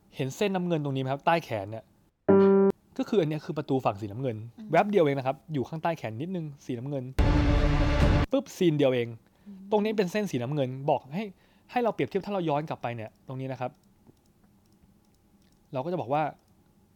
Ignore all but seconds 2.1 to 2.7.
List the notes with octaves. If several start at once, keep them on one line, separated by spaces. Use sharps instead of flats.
G3